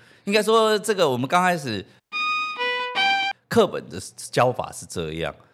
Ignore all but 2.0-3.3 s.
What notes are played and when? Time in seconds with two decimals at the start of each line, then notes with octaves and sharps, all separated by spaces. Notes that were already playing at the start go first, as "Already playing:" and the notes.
2.13 D#6
2.58 B4
2.95 G5